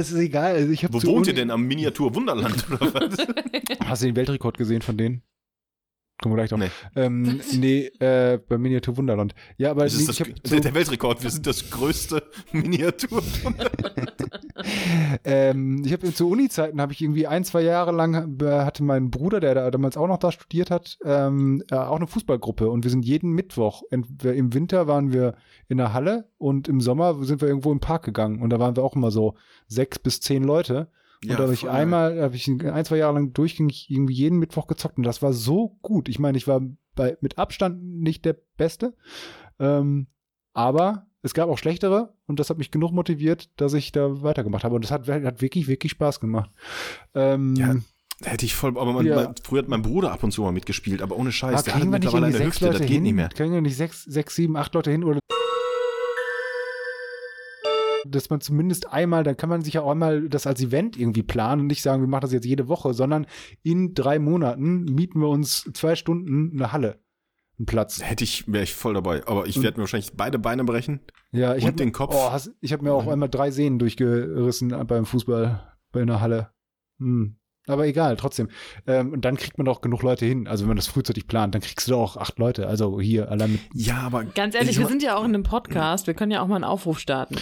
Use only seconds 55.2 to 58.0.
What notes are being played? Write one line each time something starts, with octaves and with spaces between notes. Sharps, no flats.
A#4 B4 C#6 E6
G6 A6
A4 D5 F7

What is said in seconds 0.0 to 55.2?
es ist egal. Also ich Wo wohnt ihr denn? Am Miniatur Wunderland oder was? Hast du den Weltrekord gesehen von denen? Kommen wir gleich drauf. Nee. Ähm, nee, äh, bei Miniatur Wunderland. Ja, aber Das ist nee, das, ich hab der, der Weltrekord. Wir sind das größte Miniatur. Ähm, ich habe zu Uni-Zeiten habe ich irgendwie ein, zwei Jahre lang äh, hatte mein Bruder, der da damals auch noch da studiert hat, ähm, äh, auch eine Fußballgruppe und wir sind jeden Mittwoch. Im Winter waren wir in der Halle und im Sommer sind wir irgendwo im Park gegangen und da waren wir auch immer so sechs bis zehn Leute. Und da habe ich einmal, habe ich ein, zwei Jahre lang durchgängig irgendwie jeden Mittwoch gezockt und das war so gut. Ich meine, ich war bei, mit Abstand nicht der Beste, ähm, aber es gab auch schlechtere und das hat mich genug motiviert, dass ich da weitergemacht habe. Und das hat, hat wirklich, wirklich Spaß gemacht. Ähm, Ja, hätte ich voll, aber mein, Ja. mein, früher hat mein Bruder ab und zu mal mitgespielt, aber ohne Scheiß. ah, der hat kriegen wir nicht mittlerweile irgendwie eine sechs Hüfte, Leute das geht hin? nicht mehr. Kriegen wir nicht sechs, sechs, sieben, acht Leute hin oder